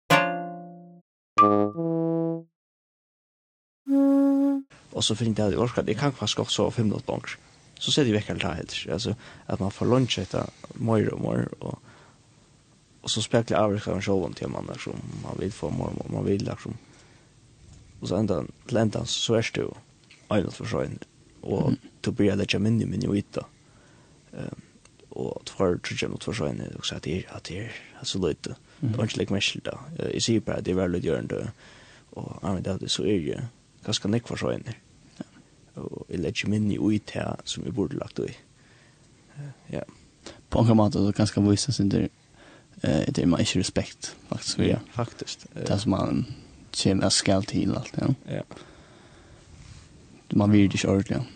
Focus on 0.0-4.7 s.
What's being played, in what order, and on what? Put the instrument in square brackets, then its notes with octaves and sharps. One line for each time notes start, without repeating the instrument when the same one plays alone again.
[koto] F3 D4 F4 C#5 A5 A#5
[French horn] G#2 [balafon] D6
[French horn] E3
[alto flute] C#4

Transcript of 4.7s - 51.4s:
Og så finner jeg det orket, jeg kan faktisk også sove fem minutter langt. Så ser det vekkert det her, altså at man får lunch etter mer og mer, og och så speglar avrikan av showen till man som man vill få mer mormor man vill liksom. Och så ända ländan så är det ju allt för sig och då blir det jag minne min ju inte ehm och att för att mot för sig och så att det att det är så lite då inte lika mycket då i sig på det är väl görande och ja men det så är ju ganska nick för sig och jag lägger minne ju ut som vi borde lagt då ja. På en måte så kanske vise sin der eh det är man inte respekt faktiskt ja, faktiskt. Det som man känner att skall till allt ja. Ja. Man vill ju inte ordentligt